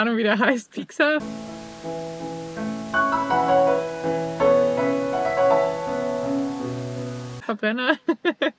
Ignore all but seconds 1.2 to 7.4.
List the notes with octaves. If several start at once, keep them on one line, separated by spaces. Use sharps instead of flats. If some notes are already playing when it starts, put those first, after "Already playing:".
Already playing: E3 A3
E4
E3
E3
A3
E4 C#6 F#6
B5 E6
E3 F#5 B5
C#5 F#5
E4 B4
E3
B3 A4 C#5
C#3 B4 E5
E4 F#5
E5
C#5 F#5
E3 E5 A5
B3
C#3
B2
B3